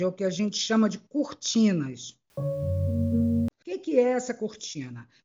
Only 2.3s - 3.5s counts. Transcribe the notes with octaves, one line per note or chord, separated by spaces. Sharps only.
D3 C#5
F#2
A#3
A#3